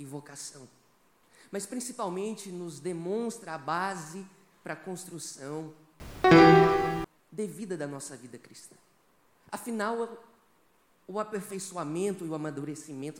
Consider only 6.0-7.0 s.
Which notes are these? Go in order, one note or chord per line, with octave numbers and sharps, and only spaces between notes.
F#4
E3
G4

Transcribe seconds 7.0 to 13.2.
devida da nossa vida cristã. Afinal, o aperfeiçoamento e o amadurecimento